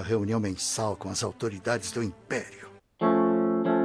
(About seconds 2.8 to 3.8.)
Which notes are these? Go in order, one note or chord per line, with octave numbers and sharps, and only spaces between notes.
F3 A3 C#4
F3 A3 C#4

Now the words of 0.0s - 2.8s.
reunião mensal com as autoridades do Império.